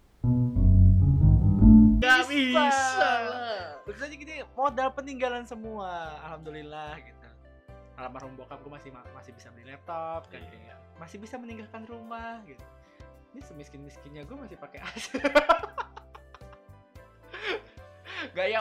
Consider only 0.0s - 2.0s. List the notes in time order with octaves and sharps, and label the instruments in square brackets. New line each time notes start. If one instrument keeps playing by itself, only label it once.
[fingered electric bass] B2
F1 F#2
D1 F2 C#3
B1 G#2 D#3
G2
G#1 A2 A3 D4